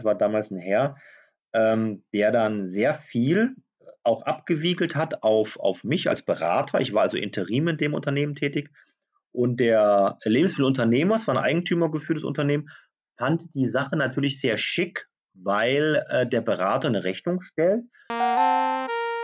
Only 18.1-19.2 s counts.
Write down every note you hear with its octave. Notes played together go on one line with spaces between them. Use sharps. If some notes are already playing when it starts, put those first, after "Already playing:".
Already playing: A#3
F#5
C4 A5
A#4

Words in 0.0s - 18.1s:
war damals ein Herr, ähm, der dann sehr viel auch abgewiegelt hat auf, auf mich als Berater. Ich war also interim in dem Unternehmen tätig. Und der Lebensmittelunternehmer, es war ein eigentümergeführtes Unternehmen, fand die Sache natürlich sehr schick, weil äh, der Berater eine Rechnung stellt